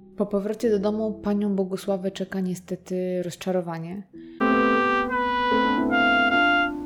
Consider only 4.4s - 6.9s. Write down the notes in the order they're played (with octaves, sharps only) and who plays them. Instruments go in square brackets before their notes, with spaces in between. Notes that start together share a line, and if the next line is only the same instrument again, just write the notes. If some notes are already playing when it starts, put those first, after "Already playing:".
Already playing: [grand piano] A3 B3 C4 [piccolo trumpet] G4
[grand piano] B3
[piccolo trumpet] B4
[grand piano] A3 C4
B3 D4
C4 E4
[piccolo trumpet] F5
[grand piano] D4 F4 [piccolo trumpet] F5